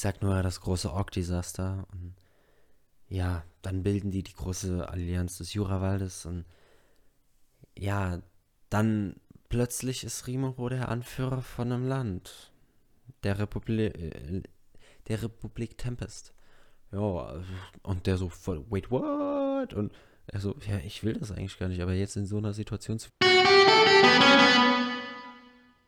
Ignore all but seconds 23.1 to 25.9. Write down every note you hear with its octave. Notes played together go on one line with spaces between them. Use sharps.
F#4
G4
A4
G4
B3
C#4
B3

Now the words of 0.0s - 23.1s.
sag nur das große Ork-Desaster. Und ja, dann bilden die die große Allianz des Jurawaldes. Und ja, dann plötzlich ist Rimuro der Anführer von einem Land. Der Republik, äh, der Republik Tempest. Ja, und der so voll, wait, what? Und er so, ja, ich will das eigentlich gar nicht, aber jetzt in so einer Situation zu